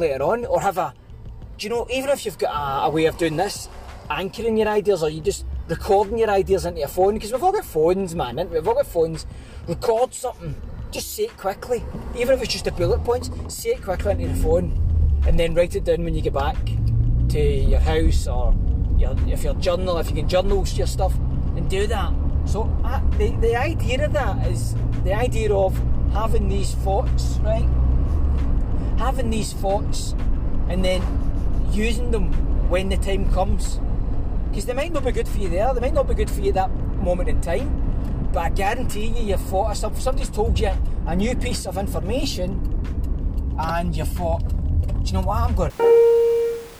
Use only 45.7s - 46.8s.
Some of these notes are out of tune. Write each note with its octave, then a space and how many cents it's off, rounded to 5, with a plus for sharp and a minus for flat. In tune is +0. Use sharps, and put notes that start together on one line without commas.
A#4 -5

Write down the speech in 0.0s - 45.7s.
later on, or have a, do you know, even if you've got a, a way of doing this, anchoring your ideas or you just recording your ideas into your phone because we've all got phones man we've all got phones record something just say it quickly even if it's just a bullet points say it quickly into the phone and then write it down when you get back to your house or your, if you're journal, if you can journal your stuff, and do that. So uh, the the idea of that is the idea of having these thoughts, right? Having these thoughts, and then using them when the time comes. Because they might not be good for you there, they might not be good for you at that moment in time. But I guarantee you, you've thought, somebody's told you a new piece of information, and you thought, do you know what, I'm going